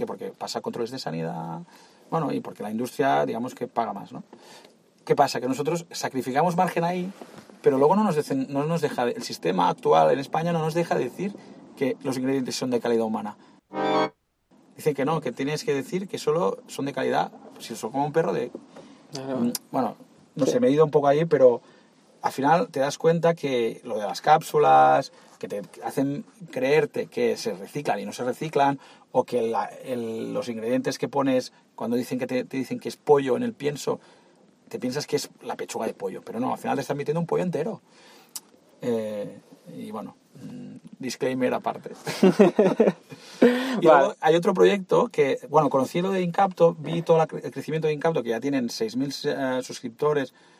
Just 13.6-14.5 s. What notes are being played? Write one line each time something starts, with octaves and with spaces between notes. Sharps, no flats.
D3 G3 C4 D#4
D6
C#6